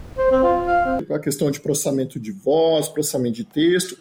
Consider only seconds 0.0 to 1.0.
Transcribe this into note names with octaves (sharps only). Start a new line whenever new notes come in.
C5
C4
F4
F5
C4